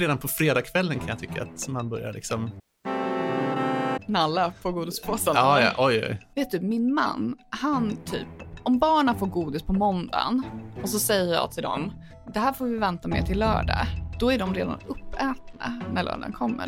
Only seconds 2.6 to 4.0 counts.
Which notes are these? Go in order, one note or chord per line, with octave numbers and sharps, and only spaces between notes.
B2 G3 A3 C4
F#3
E3
C3
D3
B2 A3 C4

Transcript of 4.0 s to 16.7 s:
Nalla på godispåsen? Ja, ja, oj, oj. Vet du, min man, han typ, om barnen får godis på måndagen och så säger jag till dem, det här får vi vänta med till lördag. Då är de redan uppätna när lördagen kommer.